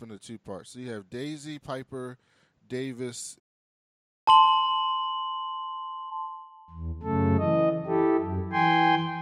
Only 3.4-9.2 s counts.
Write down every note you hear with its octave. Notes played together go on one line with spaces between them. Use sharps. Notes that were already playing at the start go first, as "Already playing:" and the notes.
A5 C6 F#7
E2
F#2 C#3 A3 A4
E3 D#5
E4 G4 A4
F#2
E3 G5 G#5 C6